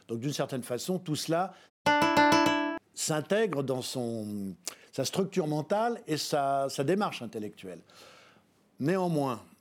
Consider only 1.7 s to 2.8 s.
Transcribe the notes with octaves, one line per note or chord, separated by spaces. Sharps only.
D4
E4
D4
E4
E4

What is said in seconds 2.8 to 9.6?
s'intègre dans son, sa structure mentale et sa démarche intellectuelle. Néanmoins,